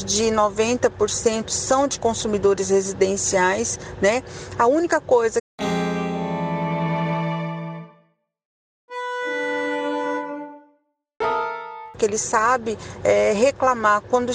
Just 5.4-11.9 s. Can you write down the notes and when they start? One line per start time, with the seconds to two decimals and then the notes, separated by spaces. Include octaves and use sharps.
5.59 F2 G#3 C4 G4
6.11 E3 A3 D5
8.90 B4
9.26 D4
11.20 A4 A#4 E5 D#6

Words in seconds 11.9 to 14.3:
que ele sabe é reclamar quando